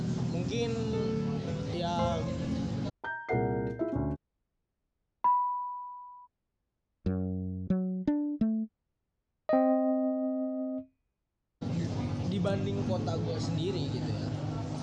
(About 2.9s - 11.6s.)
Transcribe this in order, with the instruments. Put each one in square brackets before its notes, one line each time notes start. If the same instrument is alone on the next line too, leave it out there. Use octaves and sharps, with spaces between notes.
[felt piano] A#5 G6
C2 A#2 G#4 A#4 F#5 C7
E4 F4 G#4 E5
D2 C#4
[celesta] B5
[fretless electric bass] F#2
F#3
D4
A3
[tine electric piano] C4 D#5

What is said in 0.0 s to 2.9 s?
Mungkin ya